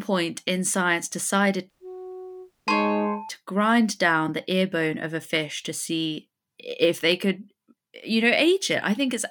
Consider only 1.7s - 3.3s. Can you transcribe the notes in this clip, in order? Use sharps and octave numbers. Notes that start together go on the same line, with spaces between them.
F#4
G#3 D#4 C5 C#5 A5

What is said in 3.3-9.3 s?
to grind down the ear bone of a fish to see if they could you know, age it. I think it's